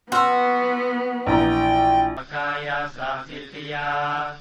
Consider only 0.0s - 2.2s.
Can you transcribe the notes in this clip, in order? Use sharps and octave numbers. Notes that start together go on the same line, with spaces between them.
B3 F#4 C6 E6 F6
A#1 E3 G5 A#5